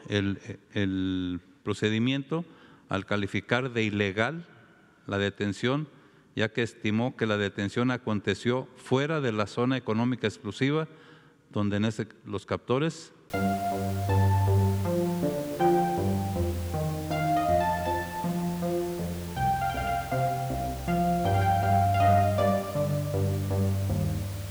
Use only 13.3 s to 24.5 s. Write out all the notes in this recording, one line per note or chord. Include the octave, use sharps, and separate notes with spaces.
G2 F5
G2
G2 A5
G2
F3
D3
F3 G5
G2
F2
D#3
D#3 F5
D#5
F2
A5
F2 A5
F3
F3
F2
C2 G5
F5
G5
C2 F5
F5
C3 F5
C2
F3 F5
G2 G5
F5
G5
G2 F5
F5
G2 D#5
G2 D5
D3
G2
G2
D#2